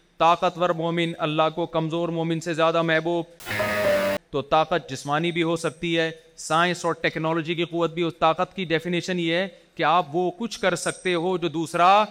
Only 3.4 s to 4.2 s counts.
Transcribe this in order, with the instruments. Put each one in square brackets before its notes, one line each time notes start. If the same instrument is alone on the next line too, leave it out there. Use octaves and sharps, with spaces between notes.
[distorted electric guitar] G#2
[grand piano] D#5
[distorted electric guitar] G#2
[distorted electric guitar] G2 [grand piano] D5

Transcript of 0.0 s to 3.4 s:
طاقتور مومن اللہ کو کمزور مومن سے زیادہ محبوب